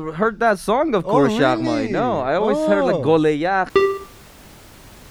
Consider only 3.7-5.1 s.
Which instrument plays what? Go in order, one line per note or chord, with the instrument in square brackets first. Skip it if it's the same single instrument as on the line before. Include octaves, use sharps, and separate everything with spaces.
[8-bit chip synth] G4